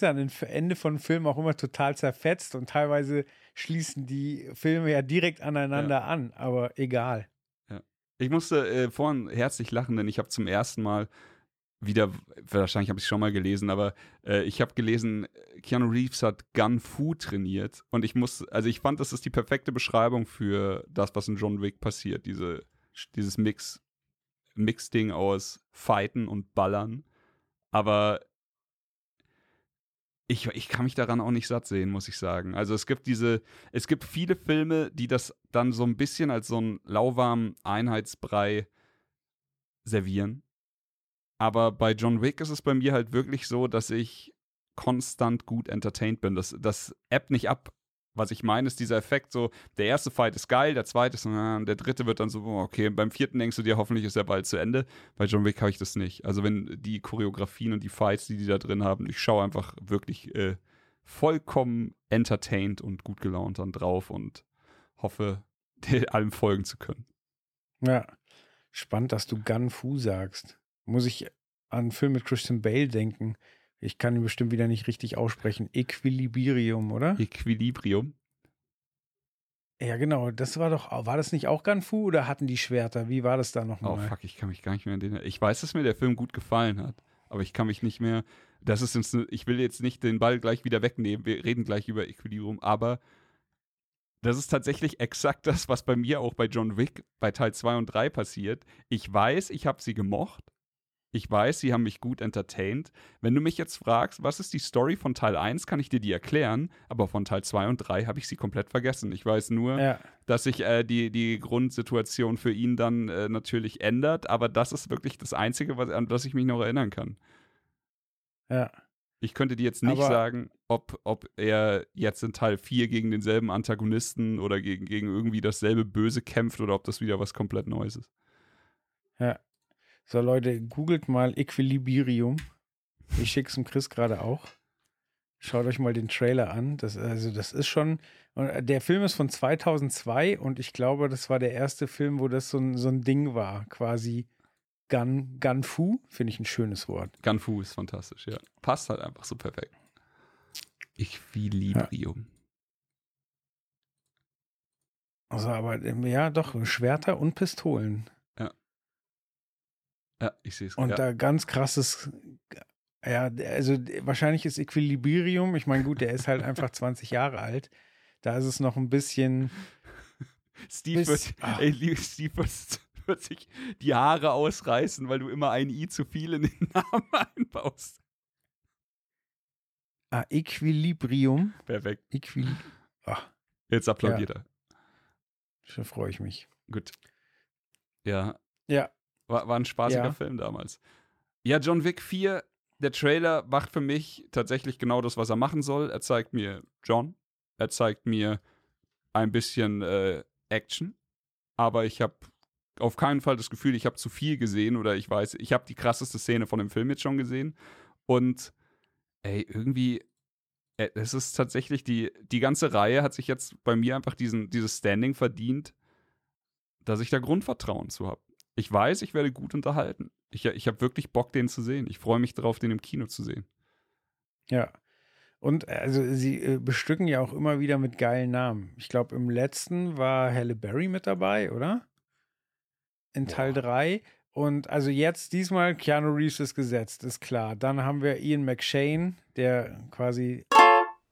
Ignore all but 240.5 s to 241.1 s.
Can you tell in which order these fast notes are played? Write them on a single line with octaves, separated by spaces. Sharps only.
C#5 A4 F4